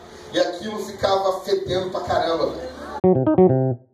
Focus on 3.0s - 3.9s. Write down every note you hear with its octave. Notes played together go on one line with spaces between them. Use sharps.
F#3
C3
D#4
F#3
C3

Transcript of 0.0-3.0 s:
E aquilo ficava fedendo pra caramba,